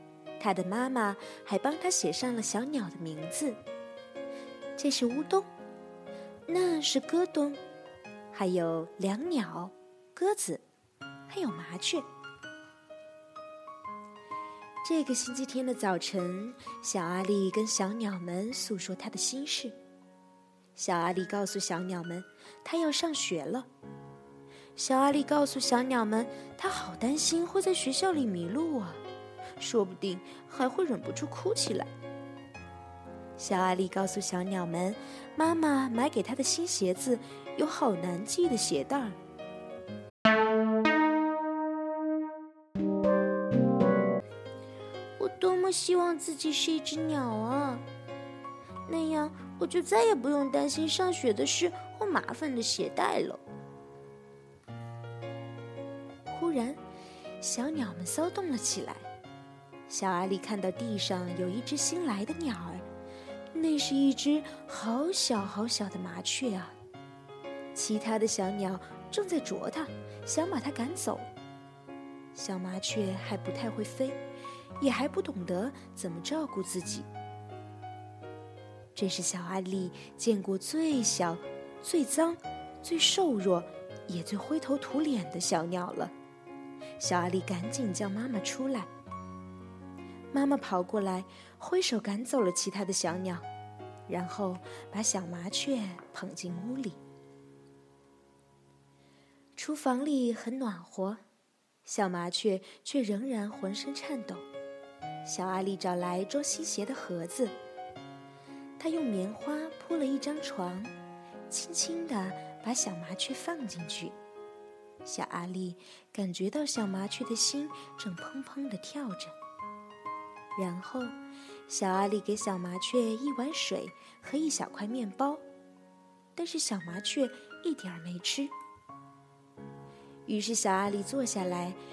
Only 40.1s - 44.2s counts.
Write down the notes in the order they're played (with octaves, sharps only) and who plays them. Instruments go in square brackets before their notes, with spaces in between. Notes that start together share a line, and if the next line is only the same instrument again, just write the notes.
[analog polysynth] A3
D#4
[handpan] G3 D#4
G3 C5 D5
C3 G3 A#3 C4
F#3 G3 A3 C#4 B4 C#5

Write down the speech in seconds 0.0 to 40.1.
他的妈妈还帮他写上了小鸟的名字。这是乌冬，那是戈冬，还有两鸟、鸽子，还有麻雀。这个星期天的早晨，小阿力跟小鸟们诉说他的心事。小阿力告诉小鸟们，他要上学了。小阿力告诉小鸟们，他好担心会在学校里迷路啊，说不定还会忍不住哭起来。小阿力告诉小鸟们，妈妈买给他的新鞋子有好难系的鞋带儿。